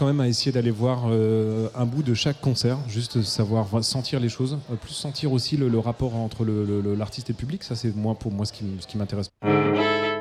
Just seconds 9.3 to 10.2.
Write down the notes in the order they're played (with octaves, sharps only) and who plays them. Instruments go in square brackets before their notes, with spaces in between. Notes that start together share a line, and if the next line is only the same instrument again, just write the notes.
[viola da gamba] G#2 D3
E4 A4